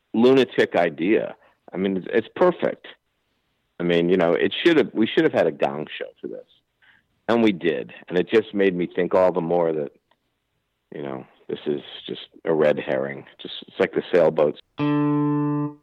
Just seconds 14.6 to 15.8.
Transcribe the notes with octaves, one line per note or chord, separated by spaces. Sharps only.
D3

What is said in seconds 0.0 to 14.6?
lunatic idea. I mean, it's, it's perfect. I mean, you know, it should have we should have had a gong show for this, and we did, and it just made me think all the more that you know, this is just a red herring. Just it's like the sailboat